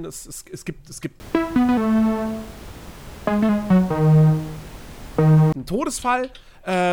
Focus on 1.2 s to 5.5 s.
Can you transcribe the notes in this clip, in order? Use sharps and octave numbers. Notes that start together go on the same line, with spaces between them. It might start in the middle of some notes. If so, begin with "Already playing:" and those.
E4
B3
B3
A3
G#3
A3
G#3
F#3
D#3
D#3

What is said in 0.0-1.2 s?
es, es, es, gibt, es gibt